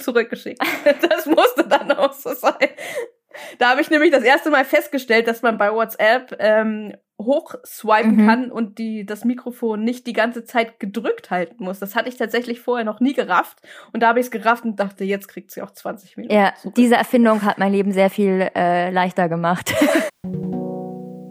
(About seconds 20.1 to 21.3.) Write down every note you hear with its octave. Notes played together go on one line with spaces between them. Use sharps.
F#3
D#3
F#3
B3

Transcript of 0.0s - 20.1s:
zurückgeschickt. Das musste dann auch so sein. Da habe ich nämlich das erste Mal festgestellt, dass man bei WhatsApp ähm, hochswipen mhm. kann und die das Mikrofon nicht die ganze Zeit gedrückt halten muss. Das hatte ich tatsächlich vorher noch nie gerafft und da habe ich es gerafft und dachte, jetzt kriegt sie auch 20 Minuten. Ja, zurück. diese Erfindung hat mein Leben sehr viel äh, leichter gemacht.